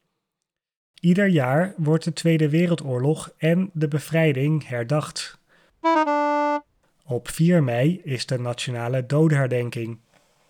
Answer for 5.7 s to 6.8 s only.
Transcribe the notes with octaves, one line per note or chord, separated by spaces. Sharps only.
E4
D#4
D4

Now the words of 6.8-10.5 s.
Op 4 mei is de Nationale Dodenherdenking.